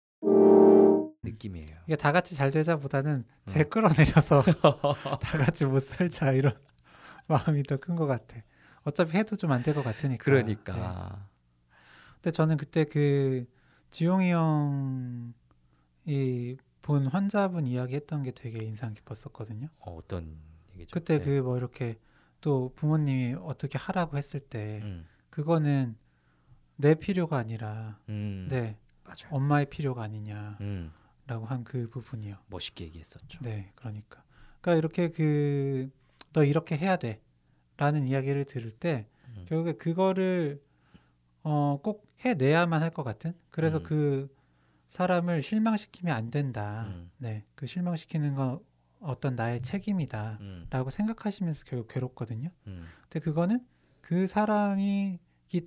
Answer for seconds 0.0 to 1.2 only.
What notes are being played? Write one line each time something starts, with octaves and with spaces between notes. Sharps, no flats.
A#2 F#3 A3 D#4 G4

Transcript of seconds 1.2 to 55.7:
느낌이에요. 이게 다 같이 잘 되자보다는 제 음. 끌어내려서 다 같이 못 살자 이런 마음이 더큰것 같아. 어차피 해도 좀안될것 같으니까. 네. 그러니까 근데 저는 그때 그 지용이 형이 본 환자분 이야기했던 게 되게 인상 깊었었거든요. 어, 어떤 얘기죠? 그때 네. 그뭐 이렇게 또 부모님이 어떻게 하라고 했을 때 음, 그거는 내 필요가 아니라 음, 네 맞아요. 엄마의 필요가 아니냐라고 음, 한그 부분이요. 멋있게 얘기했었죠. 네, 그러니까. 그러니까 이렇게 그너 이렇게 해야 돼라는 이야기를 들을 때 음. 결국에 그거를 어꼭 해내야만 할것 같은. 그래서 음. 그 사람을 실망시키면 안 된다. 음. 네, 그 실망시키는 건 어떤 나의 책임이다라고 음, 생각하시면서 결국 괴롭거든요. 음, 근데 그거는 그 사람이기